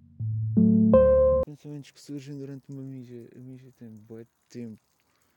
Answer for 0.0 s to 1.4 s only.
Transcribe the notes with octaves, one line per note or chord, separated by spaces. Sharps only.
A2
F#3 A3
D2 C5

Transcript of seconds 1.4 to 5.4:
pensamentos que surgem durante uma mija. A mija tem de tempo.